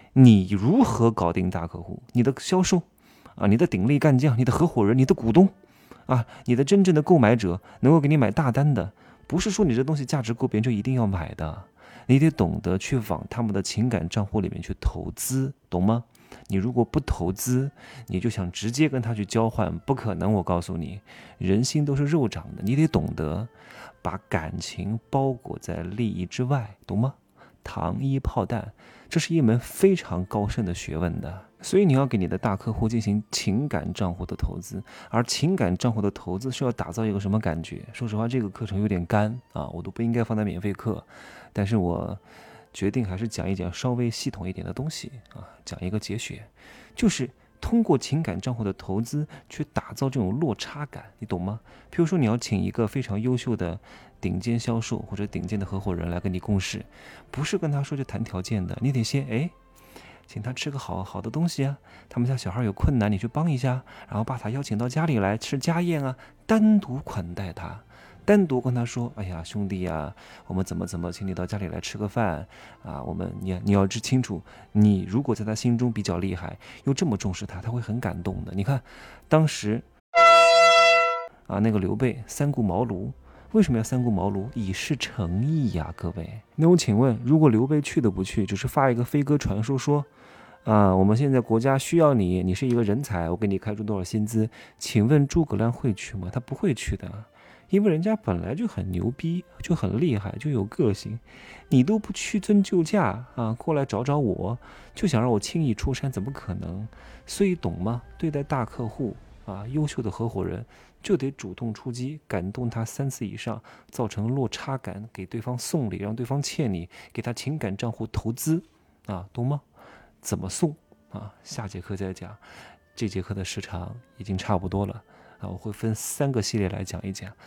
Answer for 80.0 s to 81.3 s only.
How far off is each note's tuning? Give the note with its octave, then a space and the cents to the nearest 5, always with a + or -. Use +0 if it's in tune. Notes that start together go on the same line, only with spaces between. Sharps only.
B4 +0 E5 +30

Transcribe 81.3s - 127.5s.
啊，那个刘备三顾茅庐，为什么要三顾茅庐？以示诚意呀，各位。那我请问，如果刘备去都不去，只是发一个飞鸽传书说。啊，我们现在国家需要你，你是一个人才，我给你开出多少薪资？请问诸葛亮会去吗？他不会去的，因为人家本来就很牛逼，就很厉害，就有个性。你都不屈尊就驾啊，过来找找我，就想让我轻易出山，怎么可能？所以懂吗？对待大客户啊，优秀的合伙人就得主动出击，感动他三次以上，造成落差感，给对方送礼，让对方欠你，给他情感账户投资啊，懂吗？怎么送啊？下节课再讲。这节课的时长已经差不多了啊，我会分三个系列来讲一讲，